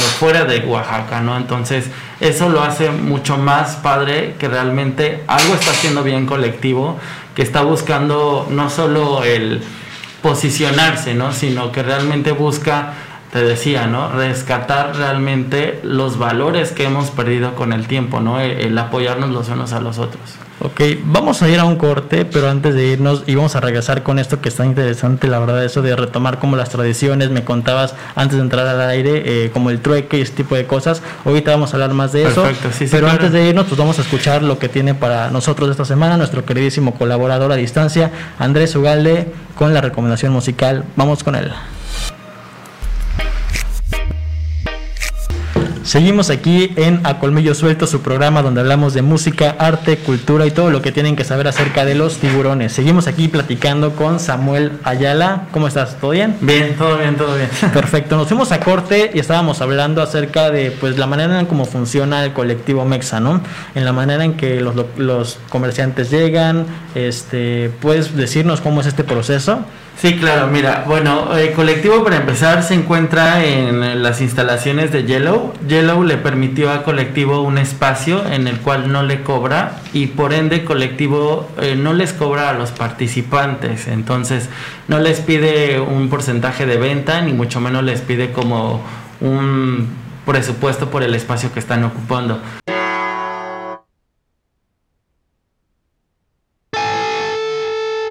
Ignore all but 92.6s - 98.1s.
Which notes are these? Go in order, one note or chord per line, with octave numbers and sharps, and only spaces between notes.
A2 F#3
A4 G#5